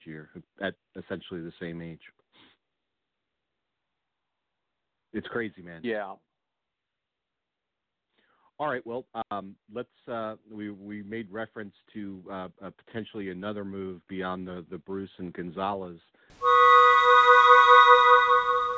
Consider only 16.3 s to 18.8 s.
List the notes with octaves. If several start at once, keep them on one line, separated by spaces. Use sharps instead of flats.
B4 C#6 D#6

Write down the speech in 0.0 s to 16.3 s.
year at essentially the same age? It's crazy, man. Yeah. All right. Well, um, let's. Uh, we we made reference to uh, uh, potentially another move beyond the the Bruce and Gonzalez,